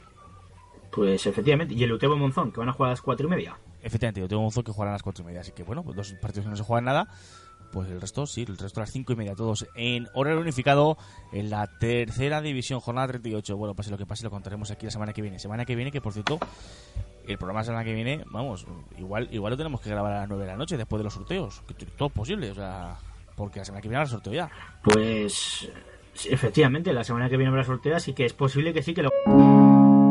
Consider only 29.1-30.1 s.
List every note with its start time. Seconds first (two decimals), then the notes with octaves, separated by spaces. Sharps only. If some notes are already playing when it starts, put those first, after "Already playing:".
Already playing: C#5
29.26 C#3 G#3